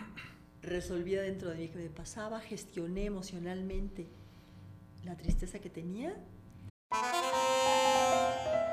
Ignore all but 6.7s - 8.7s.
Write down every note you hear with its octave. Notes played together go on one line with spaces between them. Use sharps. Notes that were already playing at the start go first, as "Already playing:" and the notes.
A3 B5
B3
F4
C4
C4 A#5
G#5
A5
G#5
G5
F#5
F5
D#5
E5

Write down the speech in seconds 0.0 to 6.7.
resolví dentro de mí qué me pasaba, gestioné emocionalmente la tristeza que tenía